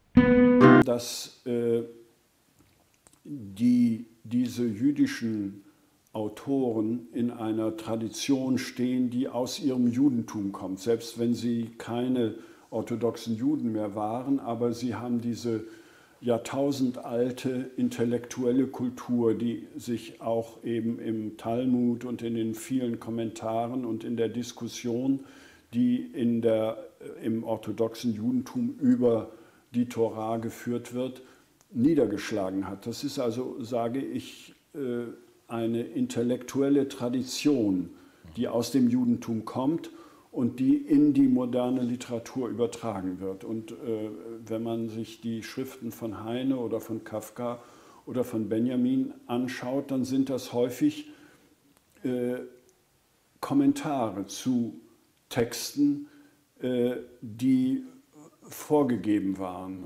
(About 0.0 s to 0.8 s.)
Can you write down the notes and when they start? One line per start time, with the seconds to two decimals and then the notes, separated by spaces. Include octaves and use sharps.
0.17 B3
0.61 C3 D#3 F4